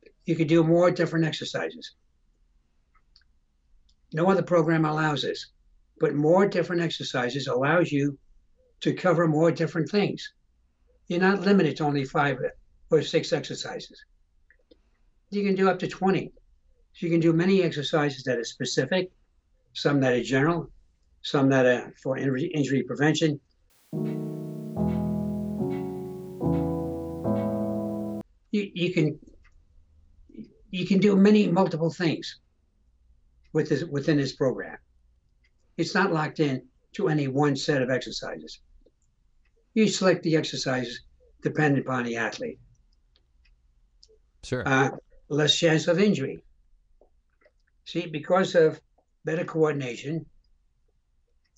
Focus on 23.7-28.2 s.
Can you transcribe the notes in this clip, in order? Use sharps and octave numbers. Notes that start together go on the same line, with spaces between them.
D#3 F#3 A3
E2 B2 G#3
C#3 F#3 C#4
E2 C#3 E3 B3
A2 G#3 B3 E4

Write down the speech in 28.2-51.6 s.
You, you can you can do many multiple things with this, within this program. It's not locked in to any one set of exercises. You select the exercises dependent upon the athlete. Sure. Uh, less chance of injury. See, because of better coordination